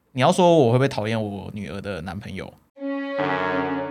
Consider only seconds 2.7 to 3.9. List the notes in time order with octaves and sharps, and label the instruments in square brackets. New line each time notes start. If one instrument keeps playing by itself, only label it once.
[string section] C#4
[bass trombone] F#2 [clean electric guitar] D3